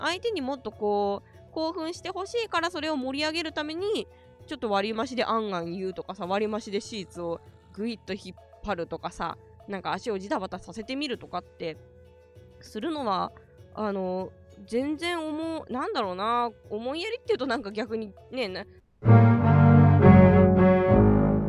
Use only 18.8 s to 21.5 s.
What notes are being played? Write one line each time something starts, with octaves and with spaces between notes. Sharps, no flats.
A2 G3 A#3
G2 D3 A#3
G#1 F#2 C#3 F#3 G#3
F#3
G#1